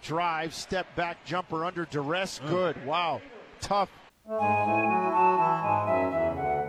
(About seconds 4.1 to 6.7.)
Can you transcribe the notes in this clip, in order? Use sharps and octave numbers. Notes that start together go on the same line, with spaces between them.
A3
G#2 G#3 G#5
G#3
A2 A3
F#3 F#4
E4
F#3 F#4 A5
E3 E4 A5
G#2 G#3 G#5
F#2 F#3 E5
E2 E3 E5
C#3
D2 D3 F#5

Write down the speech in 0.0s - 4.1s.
Drive, step back jumper under duress. Good. Wow. Tough